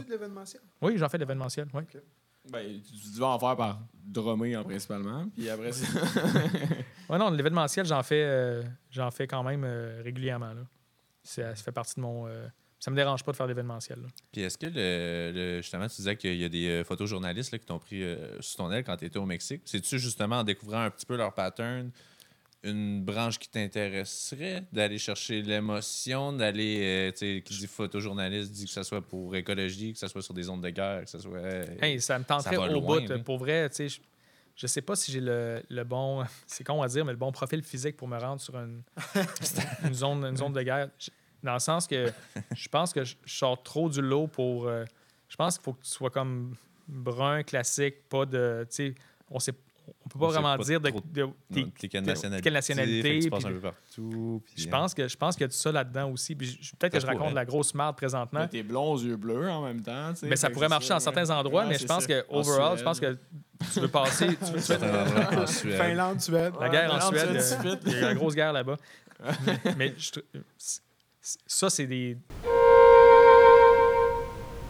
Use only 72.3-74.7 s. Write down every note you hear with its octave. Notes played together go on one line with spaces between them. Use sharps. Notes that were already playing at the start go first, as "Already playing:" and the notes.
A#4 C5